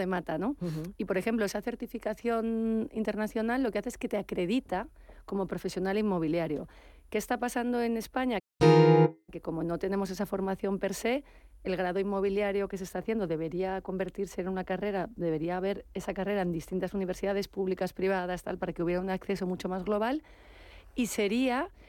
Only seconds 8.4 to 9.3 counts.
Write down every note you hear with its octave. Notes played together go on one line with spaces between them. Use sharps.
D#3 E3 F4 G#4 A#4